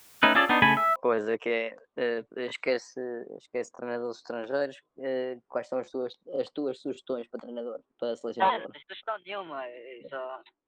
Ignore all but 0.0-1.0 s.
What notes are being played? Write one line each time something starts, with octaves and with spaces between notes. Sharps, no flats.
A3 C#4 D#4 B4
C#4 F4 G#4 A4 D5
B3 D4 D#4
C#3 A3 A4 G#5 B5
E5